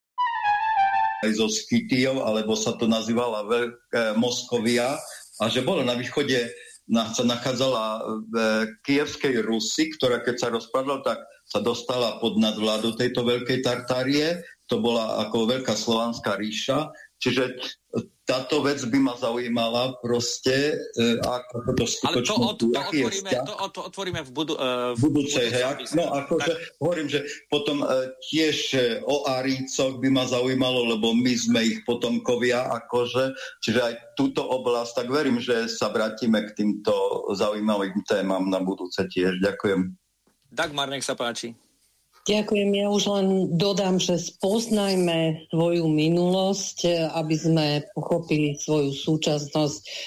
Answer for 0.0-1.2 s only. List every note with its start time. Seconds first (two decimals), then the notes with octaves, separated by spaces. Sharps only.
0.18 B5
0.27 A#5
0.35 A5
0.44 G#5
0.60 A5
0.77 G5
0.93 A5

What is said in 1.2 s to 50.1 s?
aj so Skytiou, alebo sa to nazývala Veľká Moskovia, a že bola na východe, na, sa nachádzala v Kievskej Rusy, ktorá keď sa rozpadla, tak sa dostala pod nadvládu tejto Veľkej Tartárie. To bola ako Veľká Slovanská ríša. Čiže táto vec by ma zaujímala proste, e, ako to skutočne... Ale to, od, to, otvoríme, to, to otvoríme v, budu, uh, v budúcej. Hej, no akože hovorím, že potom uh, tiež uh, o Arícoch by ma zaujímalo, lebo my sme ich potomkovia, akože, čiže aj túto oblasť, tak verím, že sa vrátime k týmto zaujímavým témam na budúce tiež. Ďakujem. Dagmar, nech sa páči. Ďakujem. Ja už len dodám, že spoznajme svoju minulosť, aby sme pochopili svoju súčasnosť